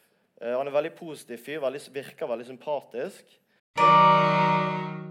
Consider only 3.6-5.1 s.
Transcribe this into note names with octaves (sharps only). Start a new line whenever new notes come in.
D#3 F#3 D5 A#5 D#7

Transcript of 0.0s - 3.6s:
Eh, han er veldig positiv fyr, veldig, virker veldig sympatisk.